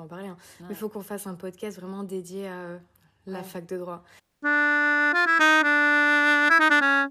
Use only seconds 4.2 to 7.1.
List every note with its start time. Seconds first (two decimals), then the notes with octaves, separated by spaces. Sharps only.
4.44 D4
5.13 F4
5.26 E4
5.39 D#4
5.63 D4
6.50 E4
6.60 D#4
6.70 D4
6.81 C#4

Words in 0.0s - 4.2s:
en parler. hein. ouais. Mais il faut qu'on fasse un podcast vraiment dédié à euh, la fac de droit.